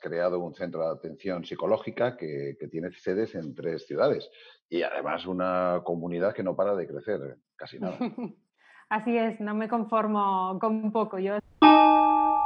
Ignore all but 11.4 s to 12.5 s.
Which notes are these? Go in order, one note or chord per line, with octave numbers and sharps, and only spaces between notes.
D#4 G#5 A5 D6